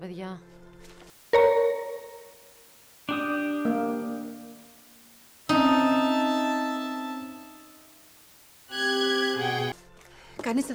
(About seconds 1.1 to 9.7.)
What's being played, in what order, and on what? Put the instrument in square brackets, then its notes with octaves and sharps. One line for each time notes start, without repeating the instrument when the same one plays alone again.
[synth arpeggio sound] A#4 C#5 A#5
[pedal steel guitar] D4 G4 D#6
[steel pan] A#3
[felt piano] C4 C#4 [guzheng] D#4 [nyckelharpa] E5 A5
[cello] C4 G4 [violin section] F#6 G#6
[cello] B2 G#4 [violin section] F#5 G5